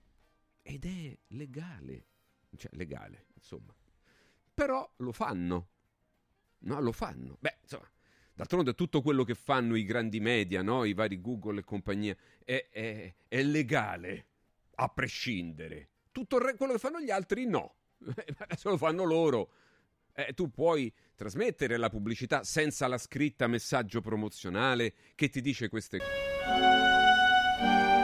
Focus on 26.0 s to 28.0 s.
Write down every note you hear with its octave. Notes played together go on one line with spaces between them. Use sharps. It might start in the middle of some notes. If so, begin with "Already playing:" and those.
Already playing: C#5
F#3 A3 C4 F#5
G3 A#3 D4 G5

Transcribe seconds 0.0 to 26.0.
Ed è legale. Cioè, legale, insomma. Però lo fanno. No, lo fanno. Beh, insomma, d'altronde tutto quello che fanno i grandi media, no? I vari Google e compagnia, è, è- è legale, a prescindere. Tutto quello che fanno gli altri no. Adesso lo fanno loro. Eh, tu puoi trasmettere la pubblicità senza la scritta messaggio promozionale che ti dice queste